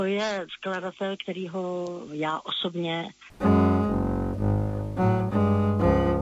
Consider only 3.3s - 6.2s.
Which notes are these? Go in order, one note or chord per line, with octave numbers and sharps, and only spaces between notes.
F#2 G#3
F#1
G#1
A2 F#3
G2 G#3
C#2 F3